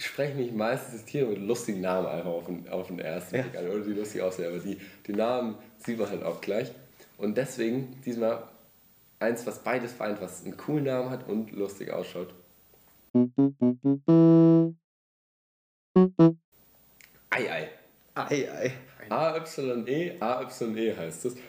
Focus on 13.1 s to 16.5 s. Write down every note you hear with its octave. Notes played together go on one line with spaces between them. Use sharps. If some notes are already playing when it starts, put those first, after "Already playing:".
B2
C#3
B2
C#3
E3
F#3
E3